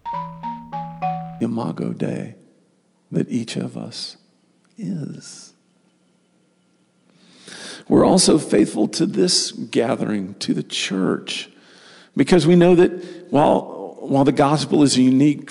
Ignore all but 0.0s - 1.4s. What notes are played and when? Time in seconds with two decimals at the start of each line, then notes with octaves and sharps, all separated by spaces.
0.06 A#5
0.13 E3 B5
0.43 A#3 A#5
0.73 E3 G#5
1.02 E3 F#5